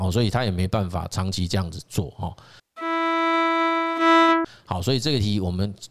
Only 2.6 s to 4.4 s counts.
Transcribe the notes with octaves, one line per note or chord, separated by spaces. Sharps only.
E4
E4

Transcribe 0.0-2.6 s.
哦，所以他也没办法长期这样子做哈。